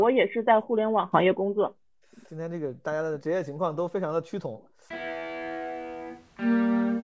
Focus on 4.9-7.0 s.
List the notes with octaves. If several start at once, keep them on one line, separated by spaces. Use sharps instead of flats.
B3 E4
G3 A#3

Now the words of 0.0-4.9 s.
我也是在互联网行业工作。今天这个大家的职业情况都非常的趋同，